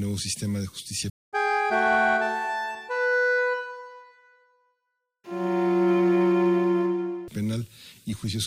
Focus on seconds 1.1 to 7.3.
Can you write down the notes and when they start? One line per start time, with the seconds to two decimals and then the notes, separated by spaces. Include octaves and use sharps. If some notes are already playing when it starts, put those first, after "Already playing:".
1.34 G#4 G5
1.71 A3 F#4 G5
2.21 A5
2.89 B4
5.29 F#3 F4